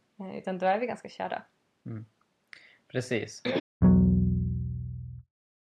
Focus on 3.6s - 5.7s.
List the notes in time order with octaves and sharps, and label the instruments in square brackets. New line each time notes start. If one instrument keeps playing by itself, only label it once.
[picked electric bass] E1 B1 F#3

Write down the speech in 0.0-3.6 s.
eh, Utan då är vi ganska körda. Precis.